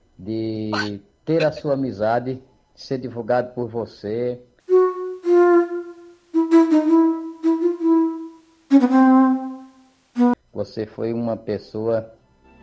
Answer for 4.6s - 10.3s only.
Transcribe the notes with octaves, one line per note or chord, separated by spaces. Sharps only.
F#4
F4
E4
E4
D#4
E4
E4
F4
E4
C#4
B3
C4
B3